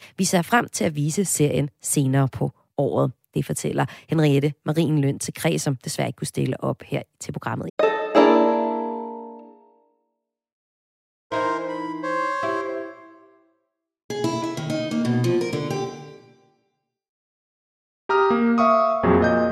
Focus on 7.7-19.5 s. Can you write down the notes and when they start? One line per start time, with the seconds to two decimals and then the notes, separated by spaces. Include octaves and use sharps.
7.79 A4 D#5
8.15 A#3 D4 E4 G#4
11.32 E3 D#4 E4 A#4 C5
11.69 B5
12.03 C5 C#5
12.43 E4 G4
14.10 G#4
14.24 E4
14.44 E5
14.57 D#3
14.70 D#4
14.91 A#3
15.05 B2
15.24 F3
15.41 A#4
15.53 D3
15.70 G4
18.09 G4 A#5 D#6 F6
18.30 A#3
18.58 E5 F5 C#6 D#6
19.03 F2 A#2 F#3 G#4
19.20 A#2 D#5 G6